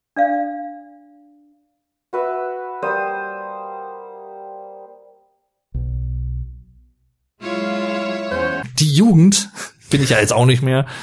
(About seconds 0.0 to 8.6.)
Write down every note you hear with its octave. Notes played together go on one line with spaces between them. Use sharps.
D4 D5 F5
F#4 B4 E5
G3 A#3 C5 D#6
B1
F#3 G#3 E4 F4 C#5 F5
E2 C#4 C5 F#5